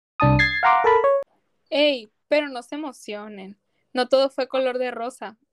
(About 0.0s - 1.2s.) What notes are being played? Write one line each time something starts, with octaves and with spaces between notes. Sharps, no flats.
C2 D4 A5 D#6
G#6 A6 C7
F5 F#5 A#5 C6 D6
A4 A#4 A5 B5
C#5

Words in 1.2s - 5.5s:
Ey, pero no se emocionen. No todo fue color de rosa,